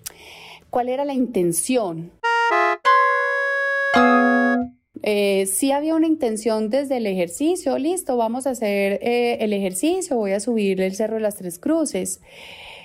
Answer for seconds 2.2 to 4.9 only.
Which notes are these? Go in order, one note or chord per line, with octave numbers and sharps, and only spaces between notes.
A#4 A#5
F4 G#4 E5
B4 C#5 C6
B3 G#4 F5 D#6 E6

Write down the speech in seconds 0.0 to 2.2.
cuál era la intención.